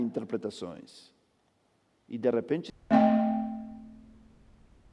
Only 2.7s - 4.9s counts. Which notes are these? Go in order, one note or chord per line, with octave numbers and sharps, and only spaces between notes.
A3 C4 D#5 G5